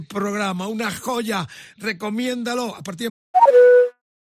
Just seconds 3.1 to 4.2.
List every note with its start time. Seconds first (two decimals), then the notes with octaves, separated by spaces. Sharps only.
3.35 F#5
3.41 A#5
3.47 C#5
3.52 B4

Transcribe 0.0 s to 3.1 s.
programa. Una joya, recomiéndalo a partir de